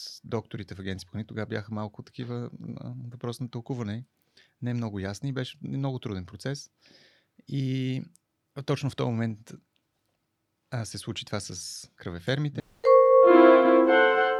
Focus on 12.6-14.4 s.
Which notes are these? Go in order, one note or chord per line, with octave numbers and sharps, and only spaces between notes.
A#4 C5 C#6
C4 E4 F4
A4 C5 F#5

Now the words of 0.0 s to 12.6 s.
докторите в агенция по тогава бяха малко такива а, въпрос на тълкуване. Не много ясни и беше много труден процес. И точно в този момент а, се случи това с кръвефермите.